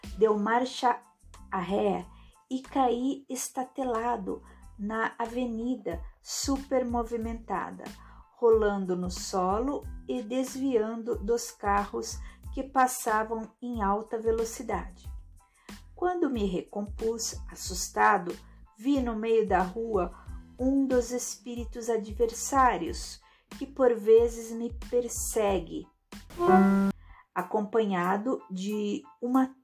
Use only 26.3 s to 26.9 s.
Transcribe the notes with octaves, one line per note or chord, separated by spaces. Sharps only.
F4
G3 F#4